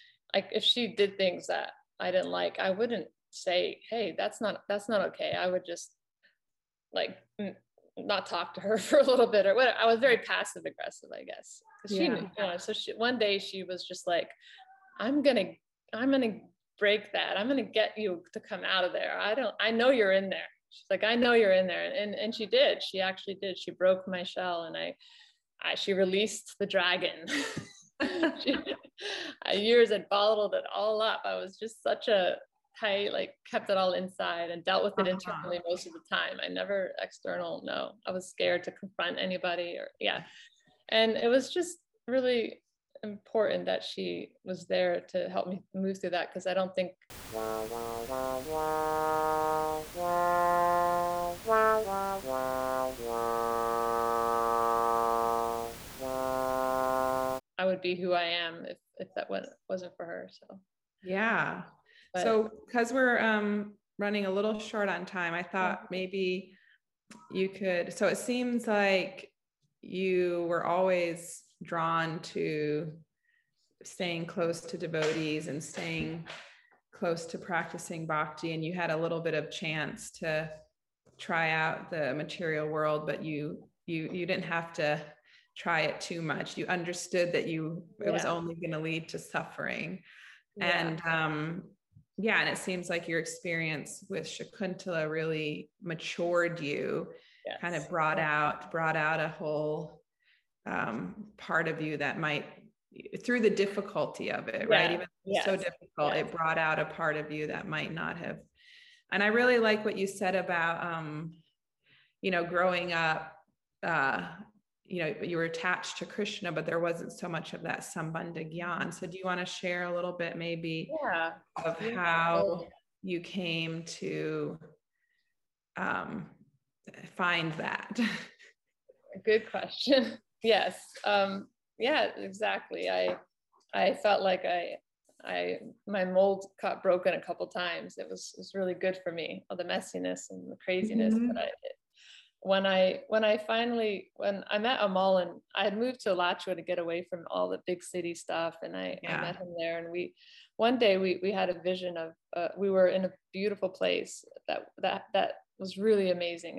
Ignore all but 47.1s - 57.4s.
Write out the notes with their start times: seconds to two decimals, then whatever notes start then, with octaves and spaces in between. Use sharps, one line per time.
47.32 A2
47.70 A#2
48.08 C3
48.45 D#3
49.96 F3
51.47 A3
51.85 G3
52.23 C3
52.98 A#2
56.01 C3